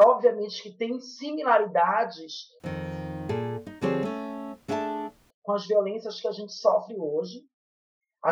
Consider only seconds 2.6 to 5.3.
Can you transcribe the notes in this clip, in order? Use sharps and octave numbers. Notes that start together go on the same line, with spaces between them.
F2 D#3
A#2 G#4 A4
D#4
D3 F3 C4 G4 G#4 C#5
A3 C#4
A3 D4 G#4 E5 G#5 A5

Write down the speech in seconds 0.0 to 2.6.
obviamente que tem similaridades